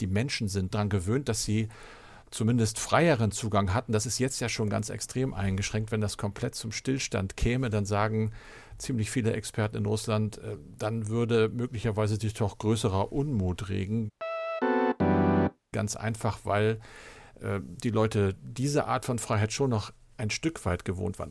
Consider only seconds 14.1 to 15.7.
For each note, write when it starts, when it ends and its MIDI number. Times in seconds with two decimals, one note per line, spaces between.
14.21 14.59 76
14.62 14.91 59
14.62 14.91 60
14.62 14.91 66
14.62 14.91 69
15.00 15.47 42
15.00 15.47 52
15.00 15.47 55
15.00 15.47 59
15.00 15.47 62